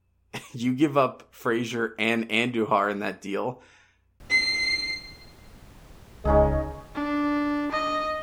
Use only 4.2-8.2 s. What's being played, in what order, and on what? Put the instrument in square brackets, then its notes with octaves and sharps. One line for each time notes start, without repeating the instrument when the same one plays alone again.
[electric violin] C7
[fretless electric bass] D1 C#2 [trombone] G#3 [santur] C#4 D#4 G#4
[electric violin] D4
D#5